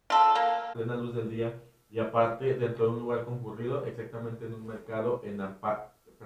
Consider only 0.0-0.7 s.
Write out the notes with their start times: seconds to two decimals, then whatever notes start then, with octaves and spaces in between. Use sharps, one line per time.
0.10 F4 A4
0.35 A#3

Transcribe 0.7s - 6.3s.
plena luz del día y aparte dentro de un lugar concurrido, exactamente en un mercado en Ambato.